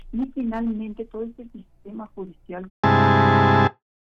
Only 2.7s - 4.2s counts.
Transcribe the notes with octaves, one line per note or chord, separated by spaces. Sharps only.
G2 C3 G#3 E4 G#4 A5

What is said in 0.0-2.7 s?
Y finalmente, todo este sistema judicial